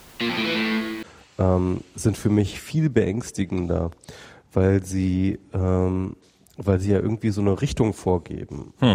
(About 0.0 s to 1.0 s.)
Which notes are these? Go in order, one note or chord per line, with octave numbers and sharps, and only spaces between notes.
A#2
F2
A2
E3
A2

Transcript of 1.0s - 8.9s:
ähm, sind für mich viel beängstigender, weil sie ähm, weil sie ja irgendwie so eine Richtung vorgeben, Hm.